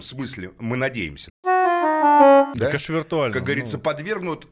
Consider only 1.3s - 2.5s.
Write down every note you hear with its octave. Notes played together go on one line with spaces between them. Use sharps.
F#4
F4
D#4
D4
C#4